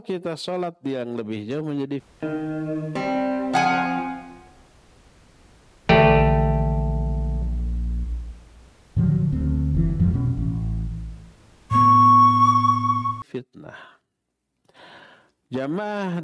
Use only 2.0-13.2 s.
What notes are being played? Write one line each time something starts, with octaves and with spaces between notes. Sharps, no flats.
D#3
G3 C4
F3 F#5 G#5
A#1 D3 E3 A3 G4 D5
A2 D3 F3 F#3
D2 C4
F#1 E3
F2 G#2 F3
B2 C#4
A1
A2 B3 C#6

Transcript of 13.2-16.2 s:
fitnah. Jamaah